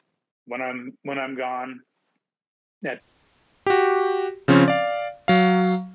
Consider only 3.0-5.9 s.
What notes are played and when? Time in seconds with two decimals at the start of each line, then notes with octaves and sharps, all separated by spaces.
3.67 F#4 G4
4.48 C#3 F3 C4 C#4
4.68 D5 F5
5.28 F#3 F5